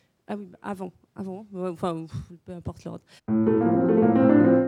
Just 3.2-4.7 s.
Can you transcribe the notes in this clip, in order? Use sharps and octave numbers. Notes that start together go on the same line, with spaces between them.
A2
A2 A3
A#3
F3
C4
F3 A3
A3
A2 A#3
C4
A2
D4
F3
C4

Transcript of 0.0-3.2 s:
Ah oui, bah, avant, avant, enfin, peu importe l'ordre.